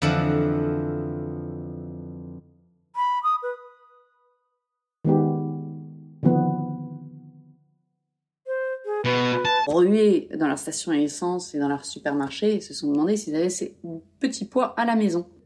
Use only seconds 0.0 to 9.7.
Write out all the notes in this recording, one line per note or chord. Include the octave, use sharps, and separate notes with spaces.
F2 D3 E3 F3 F#5
B5
D#6
B4
D#3 G#3 B3 G4
D3 D#3 F3 B3 C4
C5
G#4
B2 B4
A5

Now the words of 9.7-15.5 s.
rués dans leur station à essence et dans leur supermarché, ils se sont demandé s'ils avaient ces petits poids à la maison.